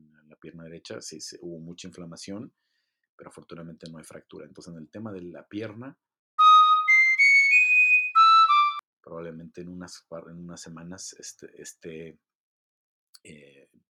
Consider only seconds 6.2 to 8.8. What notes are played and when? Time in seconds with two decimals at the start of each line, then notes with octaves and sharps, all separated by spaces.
6.39 D#6
6.88 C7
7.18 C#7
7.51 D#7
8.15 E6
8.49 D6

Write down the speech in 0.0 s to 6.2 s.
la pierna derecha. Sí, hubo mucha inflamación, pero afortunadamente no hay fractura. Entonces, en el tema de la pierna,